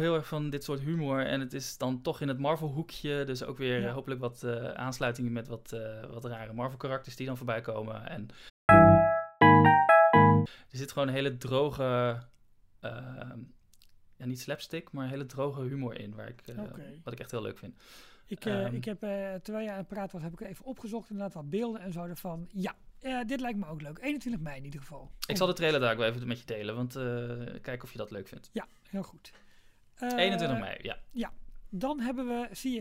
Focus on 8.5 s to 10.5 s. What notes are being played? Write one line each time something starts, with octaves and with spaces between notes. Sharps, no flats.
G#1 G2 E3 E5 G#5
G#2 D#3 A#3 G#5 B5
G5 A#5
E5 G#5
G#2 D#3 A#3 G#5 B5